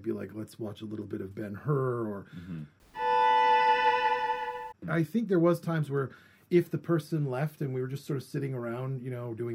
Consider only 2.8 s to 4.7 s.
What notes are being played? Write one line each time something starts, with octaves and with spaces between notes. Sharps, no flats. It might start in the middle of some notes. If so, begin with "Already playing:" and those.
B4 A5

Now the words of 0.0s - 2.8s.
be like let's watch a little bit of ben hur or mm-hmm.